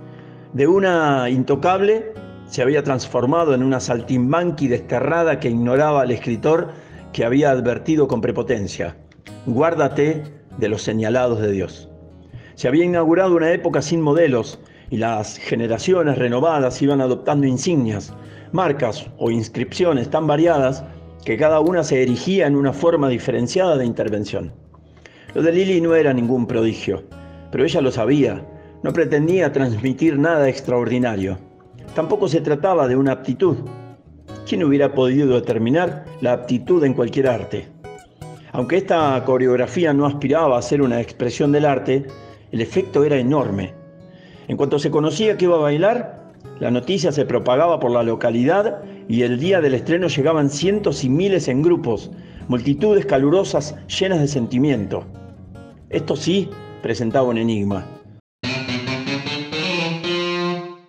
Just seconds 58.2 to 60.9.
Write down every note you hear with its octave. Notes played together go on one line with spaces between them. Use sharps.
B2
C3
B2
C3
C#3
D3
D#3
F#3
F3
E3
F3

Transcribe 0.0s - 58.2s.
De una intocable se había transformado en una saltimbanqui desterrada que ignoraba al escritor que había advertido con prepotencia, guárdate de los señalados de Dios. Se había inaugurado una época sin modelos y las generaciones renovadas iban adoptando insignias, marcas o inscripciones tan variadas que cada una se erigía en una forma diferenciada de intervención. Lo de Lili no era ningún prodigio, pero ella lo sabía, no pretendía transmitir nada extraordinario. Tampoco se trataba de una aptitud, ¿Quién hubiera podido determinar la aptitud en cualquier arte? Aunque esta coreografía no aspiraba a ser una expresión del arte, el efecto era enorme. En cuanto se conocía que iba a bailar, la noticia se propagaba por la localidad y el día del estreno llegaban cientos y miles en grupos, multitudes calurosas llenas de sentimiento. Esto sí presentaba un enigma.